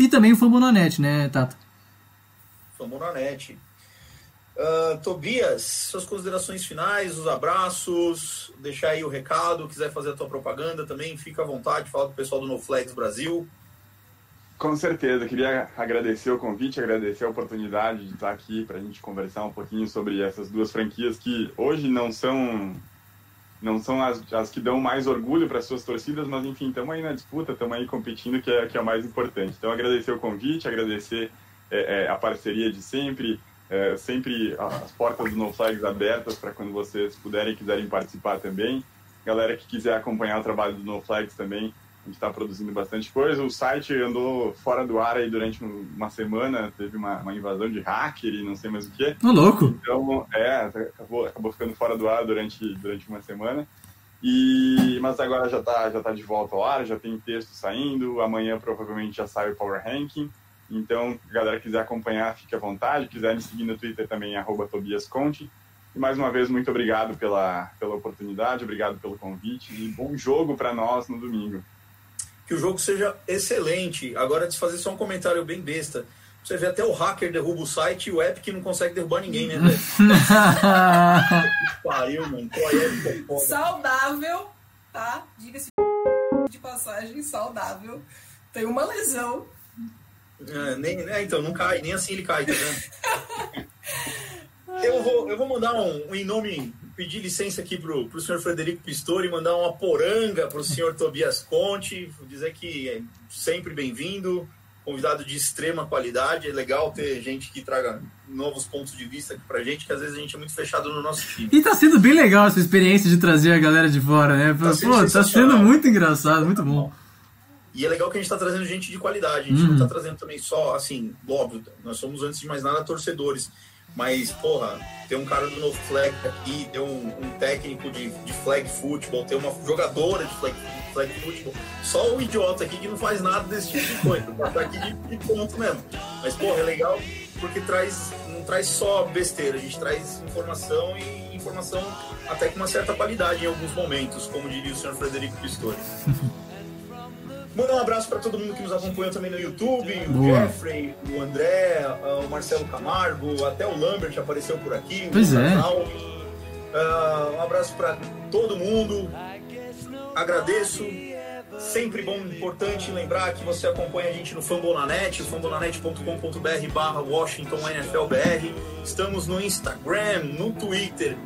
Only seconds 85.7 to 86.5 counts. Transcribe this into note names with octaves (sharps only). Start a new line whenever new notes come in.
G#4
C5
C#4